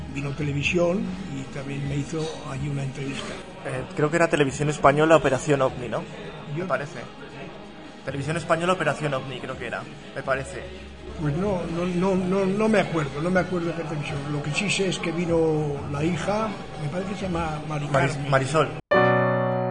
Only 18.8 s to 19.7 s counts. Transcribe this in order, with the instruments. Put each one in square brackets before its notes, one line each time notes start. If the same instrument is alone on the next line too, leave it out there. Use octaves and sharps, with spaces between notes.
[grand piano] B2 F#3 C#4 D5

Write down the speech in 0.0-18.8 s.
Vino televisión y también me hizo allí una entrevista. Eh, creo que era Televisión Española Operación OVNI, ¿no? Yo- Me parece. Televisión Española Operación OVNI, creo que era. Me parece. Pues no, no, no, no, no me acuerdo, no me acuerdo de qué televisión. Lo que sí sé es que vino la hija, me parece que se llama Mari Maris- Carmen, Marisol.